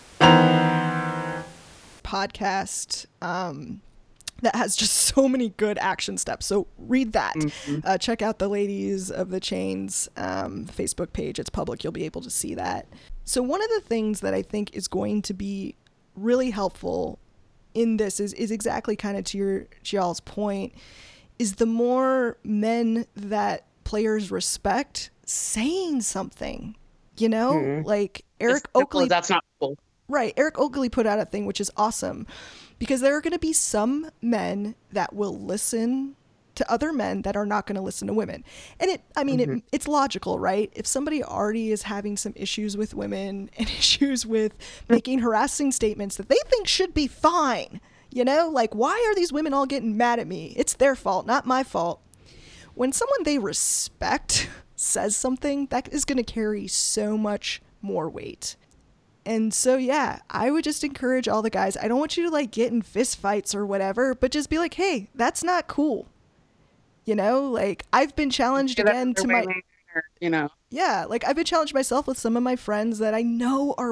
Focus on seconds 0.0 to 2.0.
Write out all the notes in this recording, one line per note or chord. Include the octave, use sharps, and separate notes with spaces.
D#3 E3 B3 C5 A#5 F7